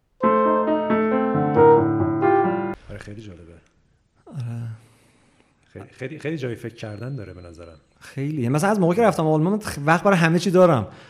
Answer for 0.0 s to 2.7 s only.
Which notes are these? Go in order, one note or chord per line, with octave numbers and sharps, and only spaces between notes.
A3 C5
D#4
D#4
A3
C4
D3
A2 A#4
A2
A2
F4 G4
G3